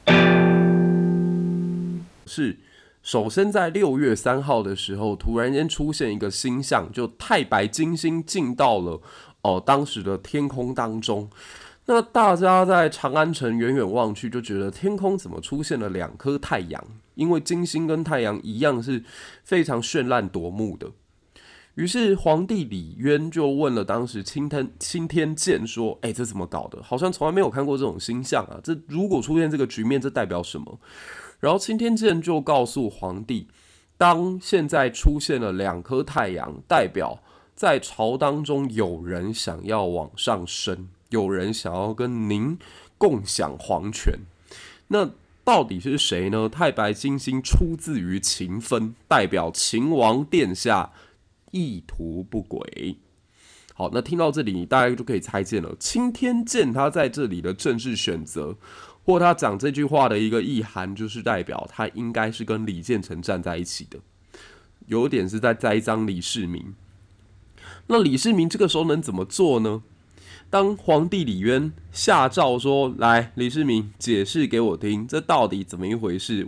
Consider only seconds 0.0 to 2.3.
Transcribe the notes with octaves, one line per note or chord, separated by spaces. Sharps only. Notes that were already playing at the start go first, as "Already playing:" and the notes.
F3 B3 G4 A4 D5